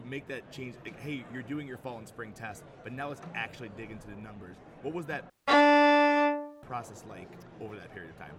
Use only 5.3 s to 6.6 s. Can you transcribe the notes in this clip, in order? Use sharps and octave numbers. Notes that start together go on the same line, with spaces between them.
D4